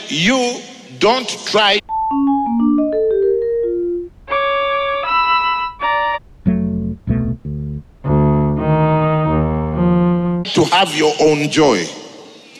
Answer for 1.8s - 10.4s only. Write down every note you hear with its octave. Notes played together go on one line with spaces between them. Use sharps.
A5
C#4
G#5
A#3
D4
D#5
A4
G4
A#4
A#4
F4
C#5 D6
B5 E6
D5 A#5
F1 F#3 A3
D#1 C2 B2 A3
D2
D2
D#3 D#4
D#2
F3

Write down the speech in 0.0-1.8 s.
you don't try